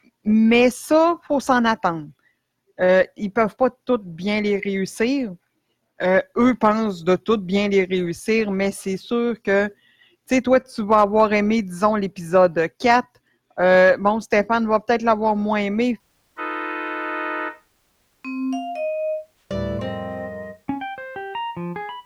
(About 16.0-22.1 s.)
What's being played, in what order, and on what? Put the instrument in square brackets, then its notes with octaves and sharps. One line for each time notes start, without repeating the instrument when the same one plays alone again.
[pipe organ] D#4 F4 A4 B4 D#5
[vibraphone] C4
F5
D#5
[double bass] D2 A2 [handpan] G3 [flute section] E4 B4 [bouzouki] D5
[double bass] F2 [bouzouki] C4 [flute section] A#4 D#5 C6
[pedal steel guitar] C#4
G5
C5
G4
A#5
F3
G#4
B5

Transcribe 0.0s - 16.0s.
mais ça, faut s'en attendre. Euh, ils peuvent pas toutes bien les réussir. Euh, eux pensent de toutes bien les réussir, mais c'est sûr que, tu sais, toi, tu vas avoir aimé, disons, l'épisode 4. Euh, bon, Stéphane va peut-être l'avoir moins aimé.